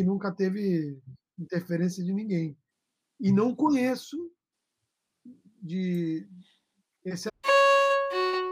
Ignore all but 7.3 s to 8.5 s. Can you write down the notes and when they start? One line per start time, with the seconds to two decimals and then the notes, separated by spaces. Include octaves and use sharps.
7.45 C#5
8.11 F#4